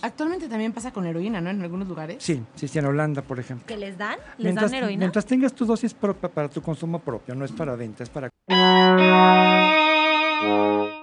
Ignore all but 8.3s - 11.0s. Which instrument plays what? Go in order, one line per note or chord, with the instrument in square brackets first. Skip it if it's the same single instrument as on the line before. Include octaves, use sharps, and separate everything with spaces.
[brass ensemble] F#3 [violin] B5 G#6
[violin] D#4 D#6
[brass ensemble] G#2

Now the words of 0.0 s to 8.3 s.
Actualmente también pasa con heroína, ¿no? En algunos lugares. Sí, sí, sí, en Holanda, por ejemplo. ¿Que les dan? ¿Les Mientras, dan heroína? mientras tengas tu dosis propia para tu consumo propio, no es para venta, es para